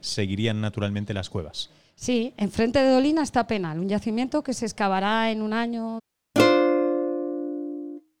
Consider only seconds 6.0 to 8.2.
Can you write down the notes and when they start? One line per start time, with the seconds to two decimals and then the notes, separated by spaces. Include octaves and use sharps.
6.36 D4 F4 C5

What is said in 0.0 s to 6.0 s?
seguirían naturalmente las cuevas. Sí, enfrente de Dolina está Penal, un yacimiento que se excavará en un año o